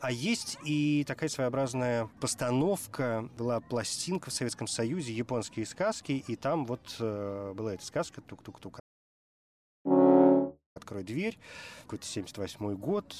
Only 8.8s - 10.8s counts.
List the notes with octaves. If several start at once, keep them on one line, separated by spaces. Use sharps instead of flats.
D2 D3 F#3 C#4